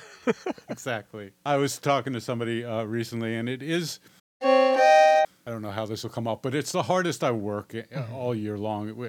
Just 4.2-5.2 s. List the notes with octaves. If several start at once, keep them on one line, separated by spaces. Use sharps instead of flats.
C4 C#5
D#5 G5